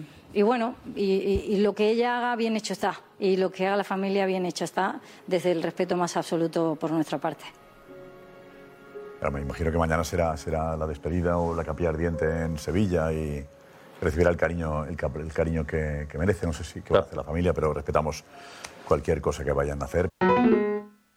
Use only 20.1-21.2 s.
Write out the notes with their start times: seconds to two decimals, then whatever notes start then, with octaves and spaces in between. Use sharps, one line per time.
20.21 F#3
20.29 B4
20.36 B3
20.44 A3
20.52 G#3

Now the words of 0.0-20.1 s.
y bueno, y, lo que ella haga, bien hecho está. Y lo que haga la familia, bien hecho está, desde el respeto más absoluto por nuestra parte. Pero me imagino que mañana será, será la despedida o la capilla ardiente en Sevilla y recibirá el cariño, el, cariño que, merece. No sé si qué va a hacer la familia, pero respetamos cualquier cosa que vayan a hacer.